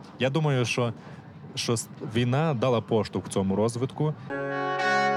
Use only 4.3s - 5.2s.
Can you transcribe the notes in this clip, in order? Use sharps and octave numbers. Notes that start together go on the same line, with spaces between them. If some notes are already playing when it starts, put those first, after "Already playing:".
Already playing: C#3 F#3 C#4
F#4
C#3 G#3 C#4 F#4